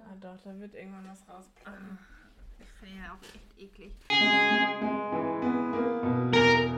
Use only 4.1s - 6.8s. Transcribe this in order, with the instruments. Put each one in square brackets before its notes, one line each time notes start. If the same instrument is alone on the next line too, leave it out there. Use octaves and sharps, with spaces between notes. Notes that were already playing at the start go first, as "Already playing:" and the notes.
Already playing: [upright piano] C#3 F#4 [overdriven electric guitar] G#4
[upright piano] G#3
G#3
G#3
E3
B3
A#3
B2
[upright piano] E2 [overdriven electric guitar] A#4